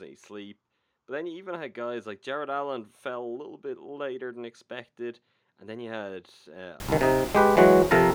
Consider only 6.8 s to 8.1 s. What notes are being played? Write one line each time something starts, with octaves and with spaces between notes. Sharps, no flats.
C2 D#3
C3 D#4
G#3 G4 B4
E3 F#3 G#3 F#4
C3 F3 A4 A#4 A#5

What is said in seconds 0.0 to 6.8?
any sleep. But then you even had guys like Jarrett Allen fell a little bit later than expected. And then you had uh,